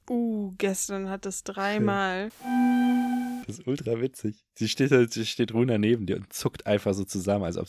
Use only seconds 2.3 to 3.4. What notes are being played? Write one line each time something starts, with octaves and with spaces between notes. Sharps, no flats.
B3 G5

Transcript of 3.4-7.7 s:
Das ist ultra witzig. Sie steht, halt- sie steht Runa neben dir und zuckt einfach so zusammen, als ob